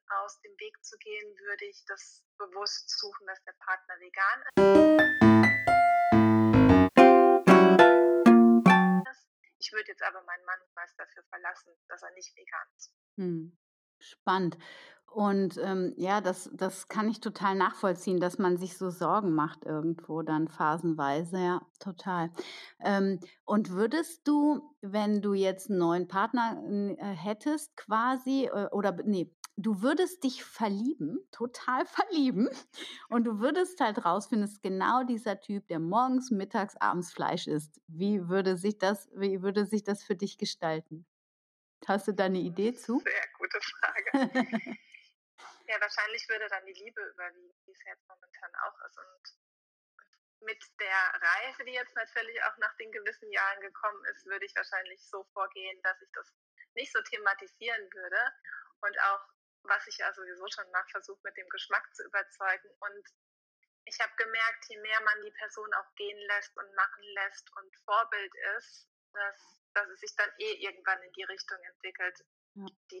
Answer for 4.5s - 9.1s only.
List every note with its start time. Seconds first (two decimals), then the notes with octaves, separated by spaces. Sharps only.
4.57 G3
4.75 D#4
4.99 A6
5.21 A2
5.43 B6
5.67 F5
6.12 A2
6.53 G#1
6.69 F#2
6.97 C4 F4 G4
7.48 F#3 G3 C#4 E4 F#4
7.79 F4 B4 E5 A5
8.26 A#3 F4
8.66 F#3 G5 A5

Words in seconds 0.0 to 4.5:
aus dem Weg zu gehen, würde ich das bewusst suchen, dass der Partner vegan